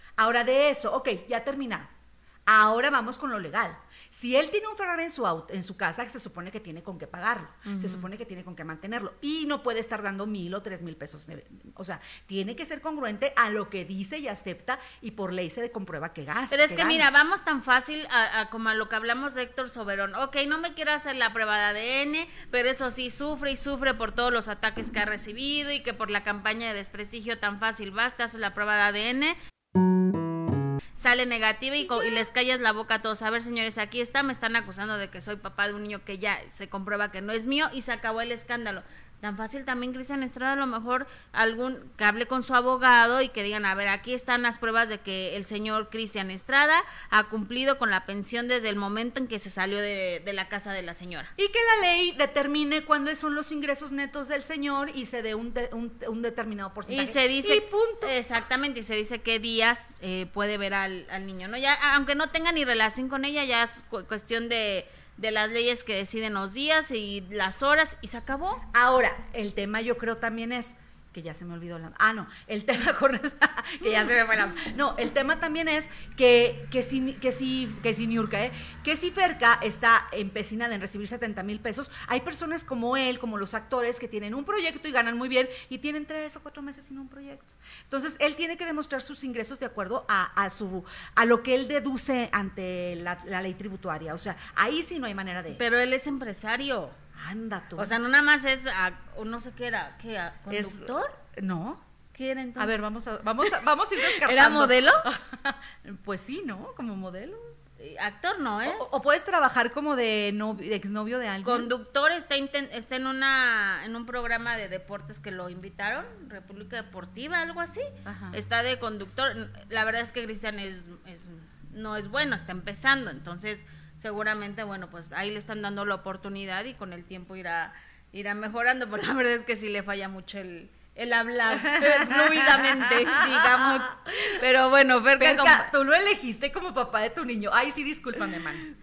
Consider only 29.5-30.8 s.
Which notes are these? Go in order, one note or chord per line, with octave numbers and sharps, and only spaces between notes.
F#3
E3
B2
C#3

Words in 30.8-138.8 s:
sale negativa y les callas la boca a todos. A ver, señores, aquí está, me están acusando de que soy papá de un niño que ya se comprueba que no es mío y se acabó el escándalo. Tan fácil también, Cristian Estrada, a lo mejor algún que hable con su abogado y que digan, a ver, aquí están las pruebas de que el señor Cristian Estrada ha cumplido con la pensión desde el momento en que se salió de, de la casa de la señora. Y que la ley determine cuáles son los ingresos netos del señor y se dé un, de- un- un determinado porcentaje. Y se dice, Y punto. exactamente, y se dice qué días eh, puede ver al, al niño, ¿no? Ya, aunque no tenga ni relación con ella, ya es cu- cuestión de, de las leyes que deciden los días y las horas y se acabó. Ahora, el tema yo creo también es que ya se me olvidó la ah no el tema con que ya se me fue la no el tema también es que que si que si que si Niurka, ¿eh? que si Ferca está empecinada en recibir 70 mil pesos hay personas como él como los actores que tienen un proyecto y ganan muy bien y tienen tres o cuatro meses sin un proyecto entonces él tiene que demostrar sus ingresos de acuerdo a, a su a lo que él deduce ante la, la ley tributaria o sea ahí sí no hay manera de Pero él es empresario. Anda tú O sea, no nada más es, a- o no sé qué era, ¿qué? a- Es- ¿Conductor? no ¿Qué era entonces? A ver, vamos a, vamos a, vamos a ir descartando. ¿Era modelo? pues sí, ¿no? Como modelo. Actor no es. O, o puedes trabajar como de, novio- de exnovio de alguien. Conductor está, inten- está en una en un programa de deportes que lo invitaron, República Deportiva, algo así. Ajá. Está de conductor. La verdad es que Cristian es, es- no es bueno, está empezando, entonces seguramente bueno, pues ahí le están dando la oportunidad y con el tiempo irá irá mejorando, pero la verdad es que sí le falla mucho el el hablar fluidamente, digamos. Pero bueno, Ferca, com- tú lo elegiste como papá de tu niño. Ay, sí, discúlpame, man.